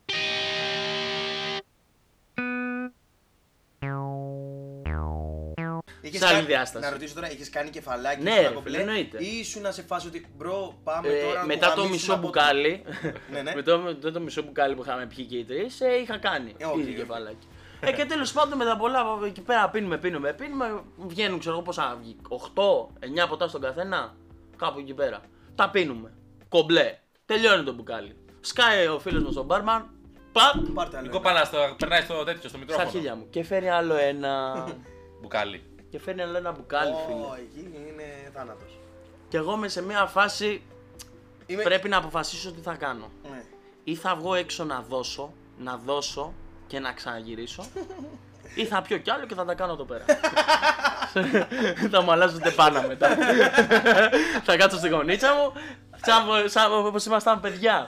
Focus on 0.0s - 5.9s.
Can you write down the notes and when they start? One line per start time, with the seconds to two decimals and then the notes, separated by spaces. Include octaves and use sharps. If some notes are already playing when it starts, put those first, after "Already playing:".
0.09 G4 D#5
2.38 B3
3.82 C#3
4.86 D#2
5.58 E3